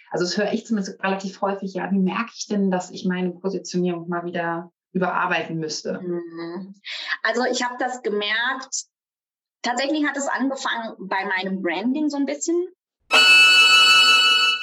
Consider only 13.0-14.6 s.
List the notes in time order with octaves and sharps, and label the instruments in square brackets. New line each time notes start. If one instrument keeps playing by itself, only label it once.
[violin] E6 F#6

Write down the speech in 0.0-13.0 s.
also das höre ich zumindest relativ häufig, ja, wie merke ich denn, dass ich meine Positionierung mal wieder überarbeiten müsste? Mhm. Also ich habe das gemerkt, tatsächlich hat es angefangen bei meinem Branding so ein bisschen.